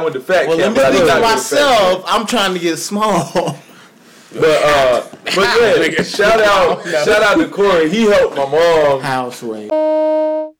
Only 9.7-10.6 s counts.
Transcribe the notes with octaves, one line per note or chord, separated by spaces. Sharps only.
D#4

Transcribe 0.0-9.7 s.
went to fat Well, camp, me but I speak did for not go to fat camp. myself. I'm trying to get small. But uh, but yeah, shout out, shout out to Corey. He helped my mom House range.